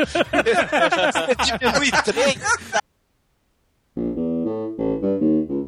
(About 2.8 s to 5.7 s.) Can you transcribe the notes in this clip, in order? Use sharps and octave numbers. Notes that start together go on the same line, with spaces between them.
A#1
E2
A2
A1
G2
D#2
C#2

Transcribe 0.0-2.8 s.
você diminui três,